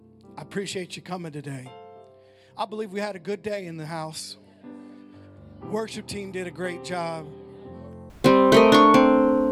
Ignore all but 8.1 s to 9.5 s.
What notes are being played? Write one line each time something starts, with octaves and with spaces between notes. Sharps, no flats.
G3 C4
A3 A#4 D#5
D4 C#6
C4